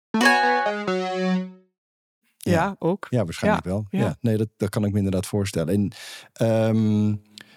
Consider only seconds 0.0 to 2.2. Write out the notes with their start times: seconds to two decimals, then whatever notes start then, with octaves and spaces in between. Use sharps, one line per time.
0.14 A3
0.21 B3 F#4 C#5 G#5
0.43 B3
0.66 G#3
0.87 F#3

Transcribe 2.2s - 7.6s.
ja. ook. Ja, waarschijnlijk wel. Ja. Nee, dat, dat kan ik me inderdaad voorstellen. En um,